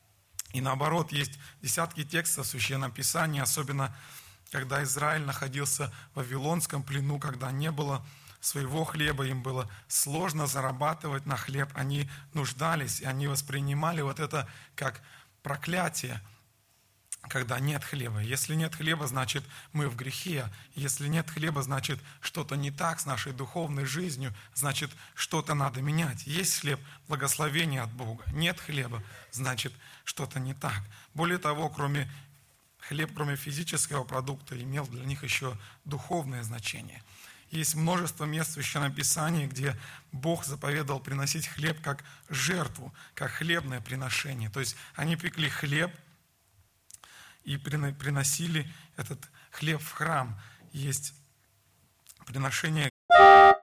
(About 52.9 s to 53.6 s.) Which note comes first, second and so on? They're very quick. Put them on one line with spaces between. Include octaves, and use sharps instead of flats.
F5 D#5 G4